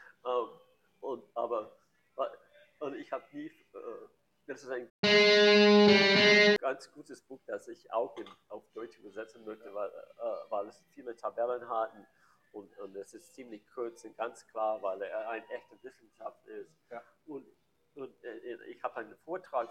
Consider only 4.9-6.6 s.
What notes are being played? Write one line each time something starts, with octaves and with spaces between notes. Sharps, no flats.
G#3
G3
G#3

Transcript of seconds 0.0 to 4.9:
Ähm, und, aber und ich habe nie, äh, das ist ein